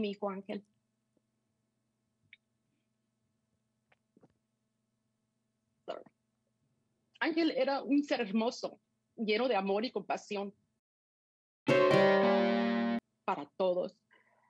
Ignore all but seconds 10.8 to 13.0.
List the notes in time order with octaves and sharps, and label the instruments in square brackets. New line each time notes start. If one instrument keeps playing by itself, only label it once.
[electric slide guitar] D4 F#4 [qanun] C5 C#5 E5
[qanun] G3 G5 [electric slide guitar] A#4 D#5
[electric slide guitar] A#3 D5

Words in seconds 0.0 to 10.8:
mi hijo Ángel. Ángel era un ser hermoso, lleno de amor y compasión